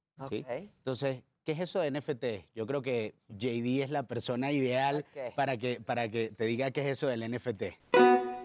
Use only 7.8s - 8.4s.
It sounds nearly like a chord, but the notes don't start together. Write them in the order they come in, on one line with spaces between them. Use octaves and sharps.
B4 F#4 B3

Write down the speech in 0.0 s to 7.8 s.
¿sí? Entonces, ¿qué es eso de NFT? Yo creo que JD es la persona ideal Ok. para, que, para que te diga qué es eso del NFT.